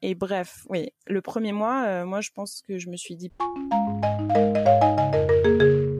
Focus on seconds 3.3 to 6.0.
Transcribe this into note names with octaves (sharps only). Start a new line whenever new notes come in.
F4 G#5 C#6
C#4
G#3 F5 A#5
G#2
G#2 D#5 G#5
D#4
F5
G#3 A#4 D#5
G#2 D#5
G#2 C#5 F5
D#4 D#5 G#5
C#3 D#5 G#5
F2 A#4 D#5
F2 A#4
A#3 G#4
C#3 G#4